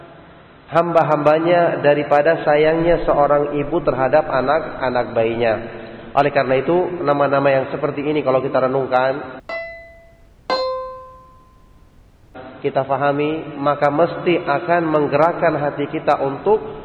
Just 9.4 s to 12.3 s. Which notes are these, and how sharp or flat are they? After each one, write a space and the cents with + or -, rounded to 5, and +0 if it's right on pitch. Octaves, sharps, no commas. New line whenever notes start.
E5 +25
C5 -20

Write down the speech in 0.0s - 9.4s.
hamba-hambanya daripada sayangnya seorang ibu terhadap anak-anak bayinya. Oleh karena itu, nama-nama yang seperti ini kalau kita renungkan,